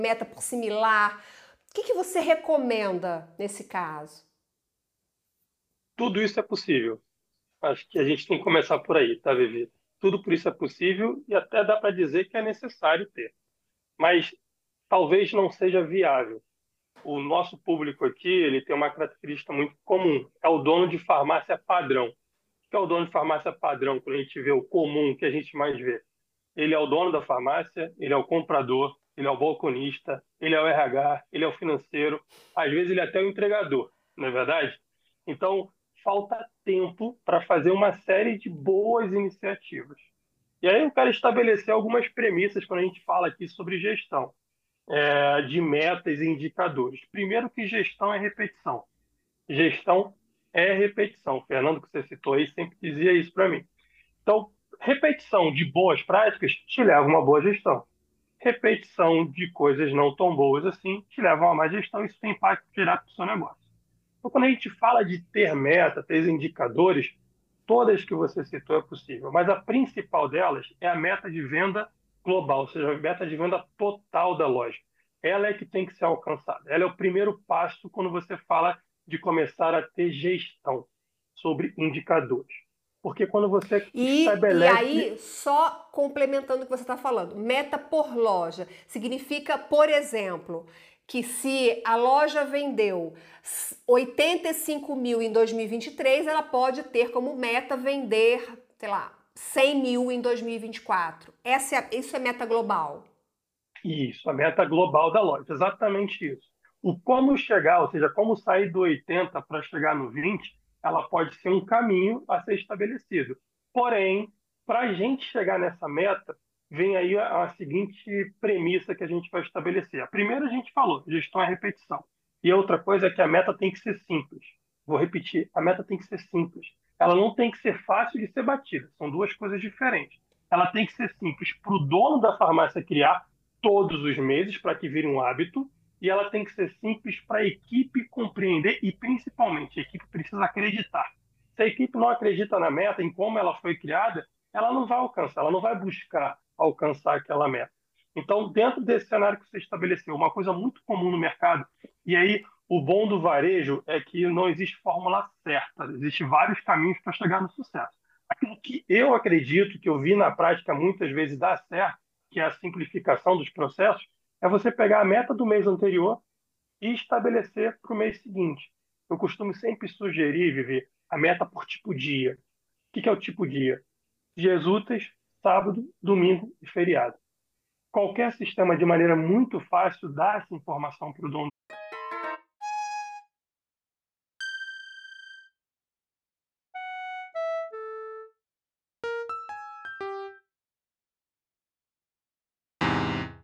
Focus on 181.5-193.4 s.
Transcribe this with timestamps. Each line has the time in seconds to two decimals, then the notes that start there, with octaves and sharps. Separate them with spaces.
181.70 D#5 G#5
181.92 A4 B5 C6
182.11 E4 A4
182.23 D#4 C5 A#5
182.61 G#5
184.40 G6
186.75 F#5
187.35 E5
187.73 A4
189.04 A#4
189.29 E6
189.49 G#5
189.85 G6
190.01 G4
192.81 E2 G#2 C3